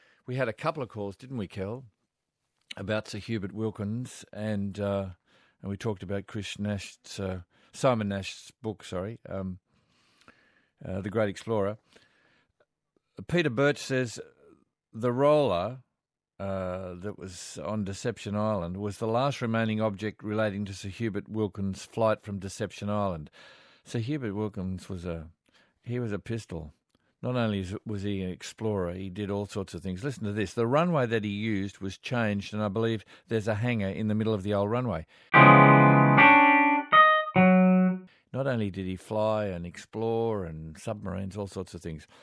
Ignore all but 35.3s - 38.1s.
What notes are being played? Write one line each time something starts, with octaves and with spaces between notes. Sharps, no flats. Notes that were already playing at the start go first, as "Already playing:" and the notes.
C#3 E3 F3 G#3 B3 G4
C#4 D4 G4
D#5
F#3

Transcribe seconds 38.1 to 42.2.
Not only did he fly and explore and submarines, all sorts of things.